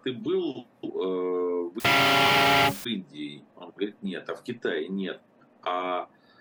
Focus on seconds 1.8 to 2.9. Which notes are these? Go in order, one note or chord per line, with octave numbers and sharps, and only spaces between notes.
C#3 G3